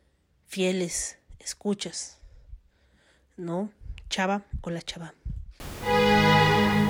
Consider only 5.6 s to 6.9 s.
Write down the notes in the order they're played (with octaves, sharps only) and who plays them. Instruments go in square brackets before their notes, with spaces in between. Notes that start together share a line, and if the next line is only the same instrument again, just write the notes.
[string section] G#2 D#3 G#3 G#4 B4